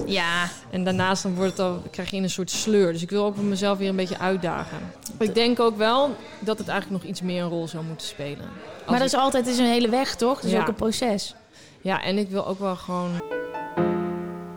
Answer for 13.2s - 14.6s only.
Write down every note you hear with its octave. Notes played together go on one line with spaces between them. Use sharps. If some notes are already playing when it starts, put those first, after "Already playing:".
Already playing: A4
B4
A5
F2 F3 G#3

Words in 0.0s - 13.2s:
ja. En daarnaast dan wordt het al, krijg je in een soort sleur. Dus ik wil ook mezelf weer een beetje uitdagen. Maar ik denk ook wel dat het eigenlijk nog iets meer een rol zou moeten spelen. Als Maar dat is altijd is een hele weg, toch? Het is Ja. ook een proces. Ja, en ik wil ook wel gewoon...